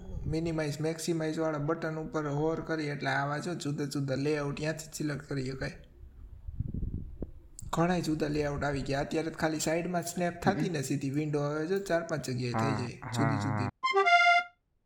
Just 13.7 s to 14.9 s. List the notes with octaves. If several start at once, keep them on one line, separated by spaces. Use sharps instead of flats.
C6
G4
F5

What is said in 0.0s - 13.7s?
મિનિમાઇઝ મેક્સિમાઇઝ વાળા બટન ઉપર હોર કરી એટલે આવા જો જુદા જુદા લેઆઉટ ત્યાંથી સિલેક્ટ કરી શકાય. ઘણા જુદા લેઆઉટ આવી ગયા. અત્યારે તો ખાલી સાઈડમાં સ્નેપ થતી ને સીધી વિન્ડો હવે જો ચાર પાંચ જગ્યાએ થઈ જાય. જુદી જુદી